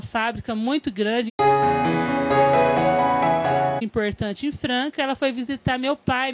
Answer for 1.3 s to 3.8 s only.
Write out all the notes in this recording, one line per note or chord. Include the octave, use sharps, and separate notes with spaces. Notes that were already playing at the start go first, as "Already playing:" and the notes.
C#3 G#4
E2
E3
C#4
C#3 G#4 C#5
E2 B4 E5
E3 C#5 F#5
C#4 F#5 B5
E3 E5 G#5
C#3 C#5 F#5